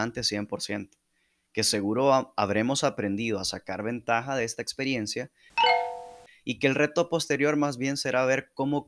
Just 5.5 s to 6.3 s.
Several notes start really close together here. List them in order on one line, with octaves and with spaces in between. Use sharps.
A#5 A5 B4 F#5 F5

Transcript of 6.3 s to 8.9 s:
y que el reto posterior más bien será ver cómo